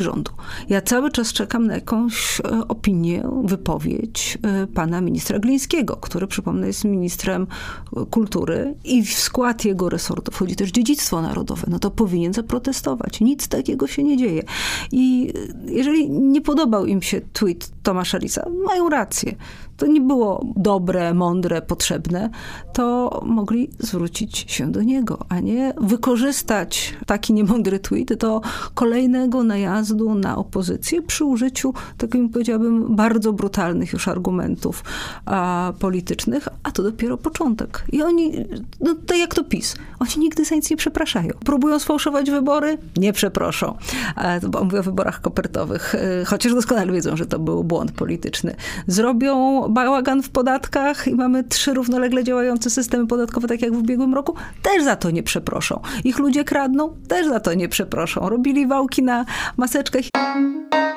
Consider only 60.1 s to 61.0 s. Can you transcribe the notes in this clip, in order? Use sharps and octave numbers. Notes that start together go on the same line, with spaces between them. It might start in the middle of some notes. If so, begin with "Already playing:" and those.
C4 C#4
C#4
D#4
C#4 D#4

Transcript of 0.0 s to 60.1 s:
rządu. Ja cały czas czekam na jakąś e, opinię, wypowiedź e, pana ministra Glińskiego, który przypomnę jest ministrem e, kultury i w skład jego resortu wchodzi też dziedzictwo narodowe. No to powinien zaprotestować. Nic takiego się nie dzieje. I jeżeli nie podobał im się tweet Tomasza Lisa, mają rację to nie było dobre, mądre, potrzebne, to mogli zwrócić się do niego, a nie wykorzystać taki niemądry tweet do kolejnego najazdu na opozycję przy użyciu, takim powiedziałabym, bardzo brutalnych już argumentów a, politycznych, a to dopiero początek. I oni, no to jak to PiS, oni nigdy za nic nie przepraszają. Próbują sfałszować wybory? Nie przeproszą. Bo mówię o wyborach kopertowych, y, chociaż doskonale wiedzą, że to był błąd polityczny. Zrobią bałagan w podatkach i mamy trzy równolegle działające systemy podatkowe, tak jak w ubiegłym roku, też za to nie przeproszą. Ich ludzie kradną, też za to nie przeproszą. Robili wałki na maseczkach